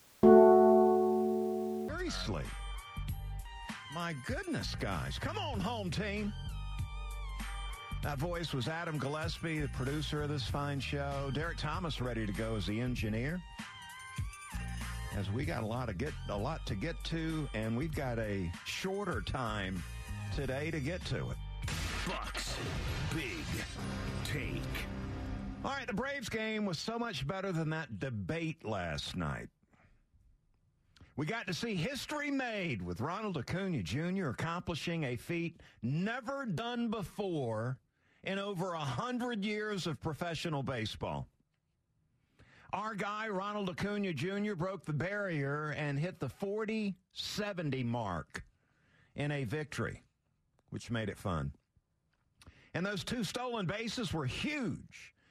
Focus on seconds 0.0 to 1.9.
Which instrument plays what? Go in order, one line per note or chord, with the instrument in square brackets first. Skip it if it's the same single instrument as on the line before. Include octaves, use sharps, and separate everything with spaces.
[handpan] A3 F#4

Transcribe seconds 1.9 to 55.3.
time? seriously. My goodness, guys. Come on home, team. That voice was Adam Gillespie, the producer of this fine show. Derek Thomas ready to go as the engineer. As we got a lot to get a lot to get to, and we've got a shorter time today to get to it. Bucks Big Take. All right, the Braves game was so much better than that debate last night. We got to see history made with Ronald Acuna Jr. accomplishing a feat never done before in over a hundred years of professional baseball. Our guy, Ronald Acuna Jr., broke the barrier and hit the 40 70 mark in a victory, which made it fun. And those two stolen bases were huge